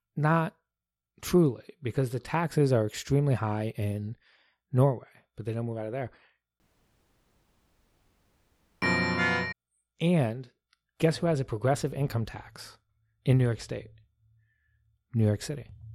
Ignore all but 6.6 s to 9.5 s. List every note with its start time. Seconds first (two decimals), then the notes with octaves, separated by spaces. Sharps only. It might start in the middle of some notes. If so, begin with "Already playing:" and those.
8.82 F#2 B2 F3 A#6 D7
9.17 B3 F5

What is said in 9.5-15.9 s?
And guess who has a progressive income tax in New York State? New York City